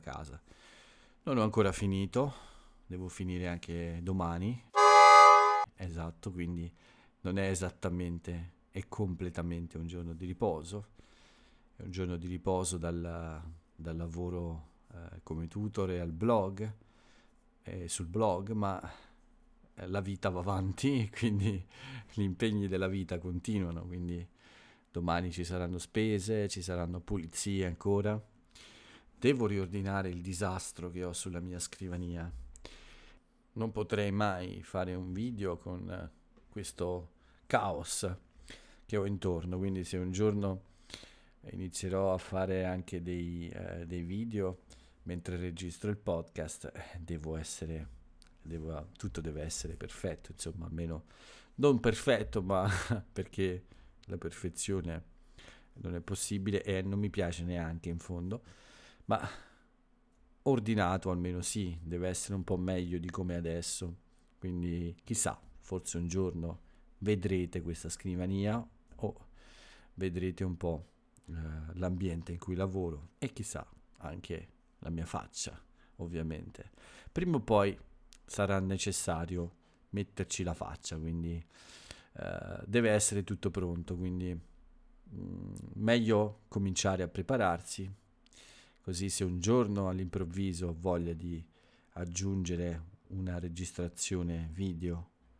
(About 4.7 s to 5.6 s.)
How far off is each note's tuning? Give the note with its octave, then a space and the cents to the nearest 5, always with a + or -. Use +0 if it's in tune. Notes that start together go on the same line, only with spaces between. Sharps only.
G#4 +0 B4 +35 D5 -5